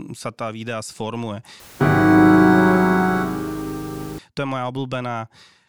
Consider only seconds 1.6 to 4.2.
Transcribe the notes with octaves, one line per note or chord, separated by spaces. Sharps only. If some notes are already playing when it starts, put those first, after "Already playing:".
G#1 C3 D#3 F#3 G3 C#4 E4 F#5